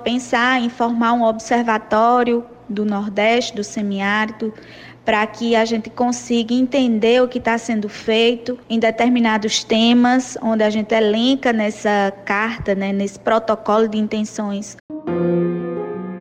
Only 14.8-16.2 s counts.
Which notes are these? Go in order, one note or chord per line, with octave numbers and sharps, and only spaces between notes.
D#4
F3 B3 F4
B3
G#4
B3
G#4
F#3